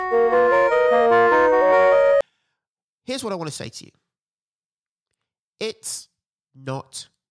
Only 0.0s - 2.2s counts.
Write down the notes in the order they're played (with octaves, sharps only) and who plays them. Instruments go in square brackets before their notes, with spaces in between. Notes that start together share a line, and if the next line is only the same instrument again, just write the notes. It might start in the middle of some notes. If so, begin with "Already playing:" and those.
Already playing: [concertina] F#4
[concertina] A#3 [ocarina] A#4
[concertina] F4 [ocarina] B4
[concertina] A#4 [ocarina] C#5
[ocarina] B4 [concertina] D#5
[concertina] A#3
[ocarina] A#4
[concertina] F4
[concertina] D#4 [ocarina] B4
[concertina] F#4
[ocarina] C#5
[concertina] A#4
D#5